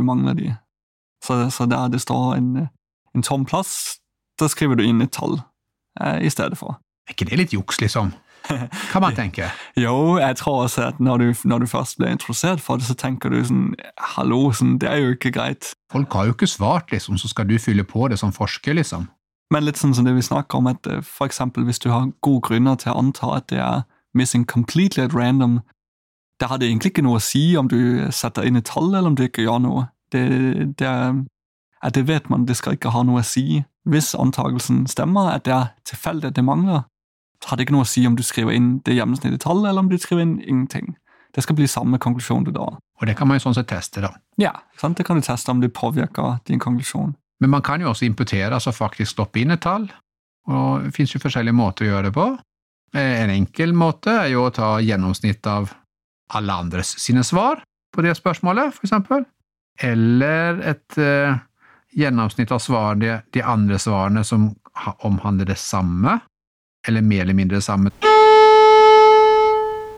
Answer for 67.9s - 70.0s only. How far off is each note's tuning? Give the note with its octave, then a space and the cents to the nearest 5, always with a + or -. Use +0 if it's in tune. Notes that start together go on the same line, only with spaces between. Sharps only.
A4 -25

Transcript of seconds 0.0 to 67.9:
du mangler de. Så, så der det står en, en tom plass, da skriver du inn et tall eh, i stedet for. Er ikke det litt juks, liksom? Kan man tenke. Jo, jeg tror også at når du, når du først blir introdusert for det, så tenker du sånn Hallo, sånn, det er jo ikke greit. Folk har jo ikke svart, liksom, så skal du fylle på det som forsker, liksom. Men litt sånn som det vi snakker om, at eh, for eksempel hvis du har gode grunner til å anta at det er missing completely at random, Der har det egentlig ikke noe å si om du setter inn et tall, eller om du ikke gjør noe. Det, det, er- at det vet man, det skal ikke ha noe å si. Hvis antakelsen stemmer, at det er tilfeldig at det mangler, så har det ikke noe å si om du skriver inn det gjennomsnittlige tallet, eller om du skriver inn ingenting. Det skal bli samme konklusjon du drar. Og det kan man jo sånn sett teste, da. Ja, sant? Det kan du teste om det påvirker din konklusjon. Men man kan jo også imputere, altså faktisk stoppe inn et tall. Og det finnes jo forskjellige måter å gjøre det på. Eh, En enkel måte er jo å ta gjennomsnitt av alle andres sine svar på det spørsmålet, for eksempel. Eller et eh, gjennomsnitt av svarene, de andre svarene som omhandler det samme, eller mer eller mindre det samme